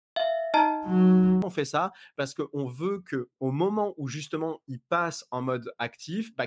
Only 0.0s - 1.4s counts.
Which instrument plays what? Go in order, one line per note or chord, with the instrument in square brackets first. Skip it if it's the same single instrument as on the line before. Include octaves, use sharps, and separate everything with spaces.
[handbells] E5 F5
[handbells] D#4 [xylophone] D#5 A5 A#5
[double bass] F#3